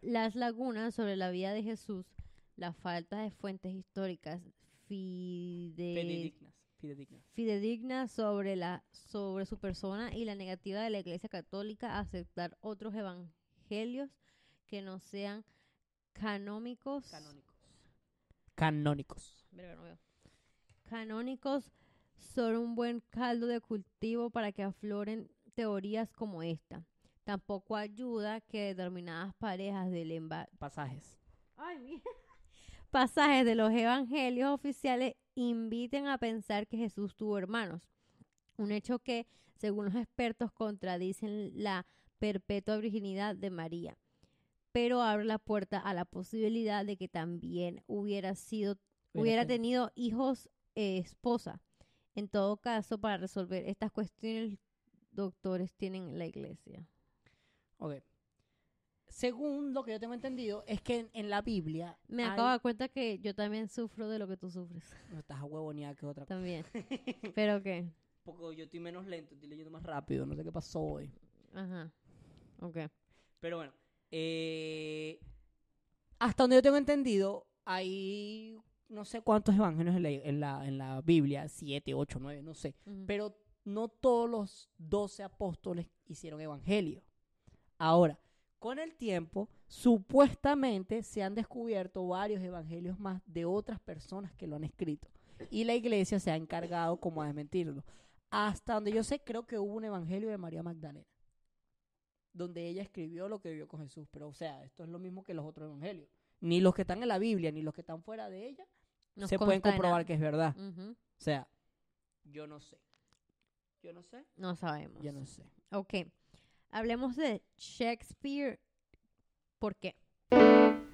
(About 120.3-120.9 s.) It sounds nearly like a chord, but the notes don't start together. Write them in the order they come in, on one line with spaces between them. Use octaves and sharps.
B3 D4 A3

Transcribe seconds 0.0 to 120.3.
Las lagunas sobre la vida de Jesús, la falta de fuentes históricas fide- Fidedignas. Fidedignas sobre, la, sobre su persona y la negativa de la Iglesia Católica a aceptar otros evangelios que no sean. Canónicos. Canónicos. Verga, no veo. Canónicos son un buen caldo de cultivo para que afloren teorías como esta. Tampoco ayuda que determinadas parejas del emba- Pasajes. Ay, mira. pasajes de los evangelios oficiales inviten a pensar que Jesús tuvo hermanos. Un hecho que, según los expertos, contradicen la perpetua virginidad de María, pero abre la puerta a la posibilidad de que también hubiera sido, hubiera tenido hijos eh, esposa. En todo caso, para resolver estas cuestiones, doctores tienen la iglesia. Ok. Según lo que yo tengo entendido, es que en, en la Biblia. Me hay- acabo de dar cuenta que yo también sufro de lo que tú sufres. No estás a huevoneada que otra cosa. También. Pero qué. Porque yo estoy menos lento, estoy leyendo más rápido. No sé qué pasó hoy. Ajá. Ok. Pero bueno. eh, hasta donde yo tengo entendido, hay no sé cuántos evangelios en la, en la, en la Biblia. Siete, ocho, nueve, no sé. Pero no todos los doce apóstoles hicieron evangelio. Ahora, con el tiempo, supuestamente se han descubierto varios evangelios más de otras personas que lo han escrito. Y la iglesia se ha encargado como a desmentirlo. hasta donde yo sé, creo que hubo un evangelio de María Magdalena, donde ella escribió lo que vio con Jesús. Pero, o sea, esto es lo mismo que los otros evangelios. Ni los que están en la Biblia, ni los que están fuera de ella, Nos se pueden comprobar que es verdad. O sea, yo no sé. Yo no sé. No sabemos. Yo no sé. Ok. Hablemos de Shakespeare. ¿Por qué?